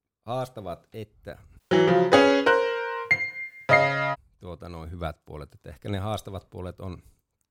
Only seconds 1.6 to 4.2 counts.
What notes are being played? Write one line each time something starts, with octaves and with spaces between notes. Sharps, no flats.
E3 F#3
C#3 F3 F#3
C#4 G#4 B4
A#4 C5 F#6
C7
C#3 D#5 C7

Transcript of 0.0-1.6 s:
haastavat että